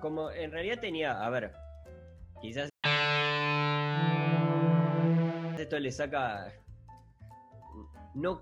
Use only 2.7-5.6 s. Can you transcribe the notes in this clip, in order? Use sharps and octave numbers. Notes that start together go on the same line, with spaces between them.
D3
E3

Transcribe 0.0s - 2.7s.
Como en realidad tenía. A ver. Quizás